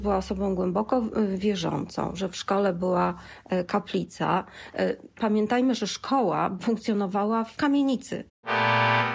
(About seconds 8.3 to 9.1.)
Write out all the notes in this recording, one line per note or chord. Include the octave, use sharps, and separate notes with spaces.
A#2 A3 B3 G4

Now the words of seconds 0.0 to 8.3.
była osobą głęboko wierzącą, że w szkole była kaplica. Pamiętajmy, że szkoła funkcjonowała w kamienicy,